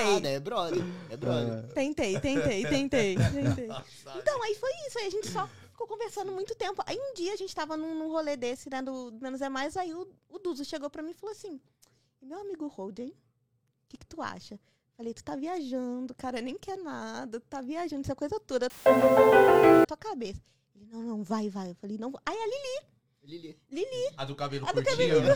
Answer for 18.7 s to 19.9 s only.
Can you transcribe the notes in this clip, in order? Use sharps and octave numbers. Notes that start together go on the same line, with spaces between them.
B2 A3 C4 C5 E5
C5 E5
A4 C5
G4 B4
F4 A4
E4 G4